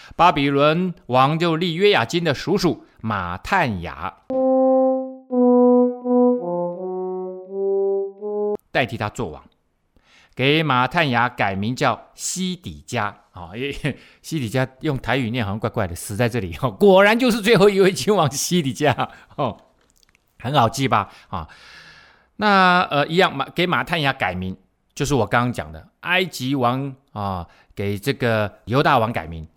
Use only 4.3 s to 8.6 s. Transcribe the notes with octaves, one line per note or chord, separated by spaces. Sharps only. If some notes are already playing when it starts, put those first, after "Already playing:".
Already playing: C4
B3
B3
F3
F#3
G3
G#3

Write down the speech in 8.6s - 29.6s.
代替他做王，给马探雅改名叫西底家。啊，因为西底家用台语念好像怪怪的，死在这里。哦，果然就是最后一位君王西底家。哦，很好记吧？啊，那呃一样马给马探雅改名，就是我刚刚讲的。埃及王啊，给这个犹大王改名。